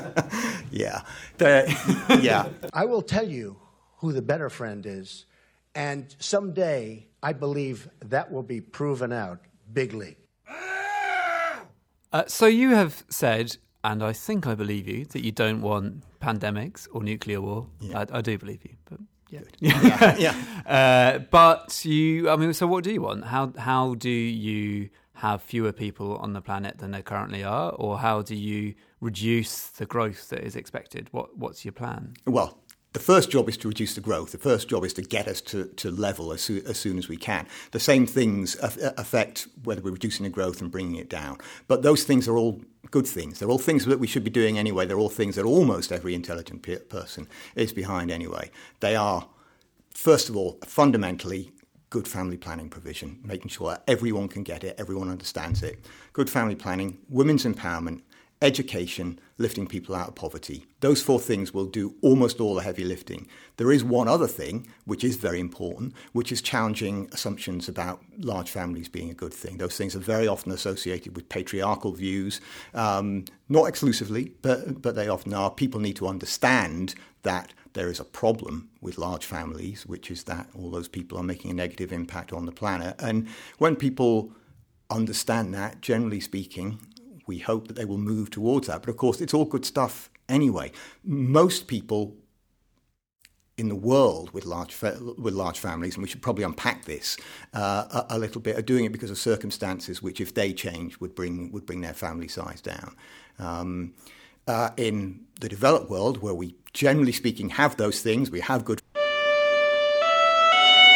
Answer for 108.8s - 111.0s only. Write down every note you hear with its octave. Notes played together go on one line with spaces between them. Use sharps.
D5
E5
F#5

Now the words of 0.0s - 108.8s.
yeah, The- yeah. I will tell you who the better friend is, and someday I believe that will be proven out bigly. Uh, so you have said, and I think I believe you, that you don't want pandemics or nuclear war. I, I do believe you, but yeah. yeah, yeah. Uh, but you, I mean, so what do you want? How how do you have fewer people on the planet than there currently are, or how do you reduce the growth that is expected? What what's your plan? Well, the first job is to reduce the growth. The first job is to get us to, to level as, soo- as soon as we can. The same things aff- uh, affect whether we're reducing the growth and bringing it down. But those things are all good things. They're all things that we should be doing anyway. They're all things that almost every intelligent pe- person is behind anyway. They are, first of all, fundamentally good family planning provision, making sure that everyone can get it, everyone understands it. Good family planning, women's empowerment, education, lifting people out of poverty. Those four things will do almost all the heavy lifting. There is one other thing, which is very important, which is challenging assumptions about large families being a good thing. Those things are very often associated with patriarchal views, um, not exclusively, but, but they often are. People need to understand that there is a problem with large families, which is that all those people are making a negative impact on the planet. And when people understand that, generally speaking, we hope that they will move towards that. But of course, it's all good stuff anyway. Most people in the world with large fa- with large families, and we should probably unpack this uh, a, a little bit, are doing it because of circumstances which, if they change, would bring would bring their family size down. Um, uh, in the developed world, where we generally speaking have those things, we have good